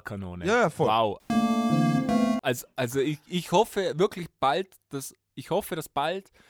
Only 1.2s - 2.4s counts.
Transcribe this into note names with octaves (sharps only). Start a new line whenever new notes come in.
A3 A#3 D4
D3 E3 C4
C4
A3 B3 F5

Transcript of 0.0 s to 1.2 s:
Kanone. Ja, ja, voll. Wow.